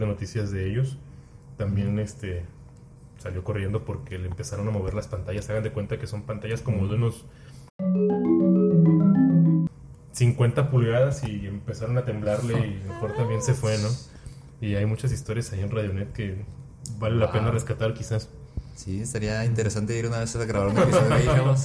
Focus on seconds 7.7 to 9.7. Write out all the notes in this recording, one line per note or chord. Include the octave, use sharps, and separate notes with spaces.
F#3
G#4
B3
E4
F#3
G#4
E3
D#4
G3
C4
E3
D#4